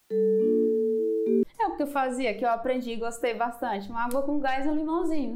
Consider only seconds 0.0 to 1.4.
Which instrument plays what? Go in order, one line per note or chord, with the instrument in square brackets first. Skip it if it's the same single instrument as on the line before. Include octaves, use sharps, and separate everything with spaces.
[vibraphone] G3 A4
A#3 D4 F4
A#3
E4
A#3 G4